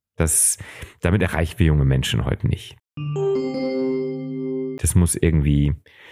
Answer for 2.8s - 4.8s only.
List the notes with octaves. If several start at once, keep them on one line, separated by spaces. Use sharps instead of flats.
D3
G4
C4
C4